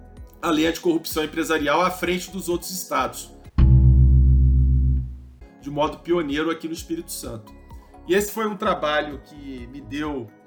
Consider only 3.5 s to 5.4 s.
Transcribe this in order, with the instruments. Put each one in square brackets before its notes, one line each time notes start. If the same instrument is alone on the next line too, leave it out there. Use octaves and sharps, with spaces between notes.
[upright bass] C2 B2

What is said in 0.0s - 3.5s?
a lei anticorrupção empresarial à frente dos outros estados,